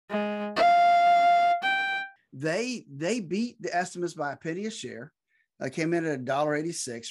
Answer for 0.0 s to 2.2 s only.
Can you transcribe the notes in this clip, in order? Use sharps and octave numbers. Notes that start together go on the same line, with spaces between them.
G#3
F5
G5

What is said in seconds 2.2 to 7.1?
they they beat the estimates by a penny a share. Uh, came in at a dollar eighty six.